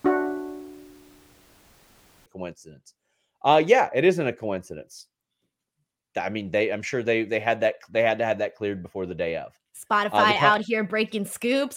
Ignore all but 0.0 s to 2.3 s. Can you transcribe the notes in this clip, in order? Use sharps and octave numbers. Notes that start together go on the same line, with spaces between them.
D4 F#4 E5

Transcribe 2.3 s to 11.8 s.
coincidence. Uh, yeah, it isn't a coincidence. I mean, they. I'm sure they they had that they had to have that cleared before the day of. Spotify co- out here breaking scoops.